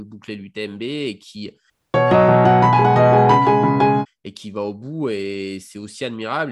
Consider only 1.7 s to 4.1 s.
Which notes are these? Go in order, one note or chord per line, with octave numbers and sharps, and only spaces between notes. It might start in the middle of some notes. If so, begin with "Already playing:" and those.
B2 C#5
F#3 D#5
B2 D#5
F#3 F#5
B2 B5
G#5
G#3
F#5
B2 D#5
G#3 G#5
C#3 B5
G#3 G#5
C#3 B5
G#3 G#5